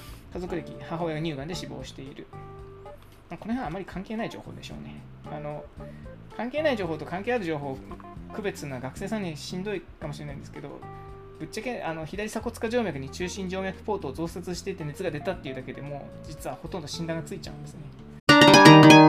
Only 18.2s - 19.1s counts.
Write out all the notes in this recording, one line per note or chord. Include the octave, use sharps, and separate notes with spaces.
D4 A#5
A#5
G3
G#5
D#3 A#5
D#3
G#5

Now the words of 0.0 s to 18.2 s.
家族歴、母親が乳がんで死亡している。この辺はあまり関係ない情報でしょうね。あの関係ない情報と関係ある情報区別するのは学生さんにしんどいかもしれないんですけど、ぶっちゃけあの左鎖骨下静脈に中心静脈ポートを増設していて熱が出たっていうだけでも実はほとんど診断がついちゃうんですね。